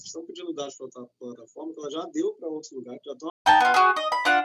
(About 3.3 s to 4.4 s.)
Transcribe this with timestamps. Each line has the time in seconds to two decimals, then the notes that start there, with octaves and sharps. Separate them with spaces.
3.46 D#4 G5 A5
3.60 B3 F4
3.74 F#4 G#4
3.96 D#5
4.12 B5
4.25 D4 F4 F#5